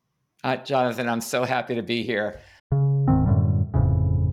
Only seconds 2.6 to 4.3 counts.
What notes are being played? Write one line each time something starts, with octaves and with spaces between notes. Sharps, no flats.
C#3
D1 G#2 D#3 C4
F#2 A2 D3 G3
G1 F2 A2 C#3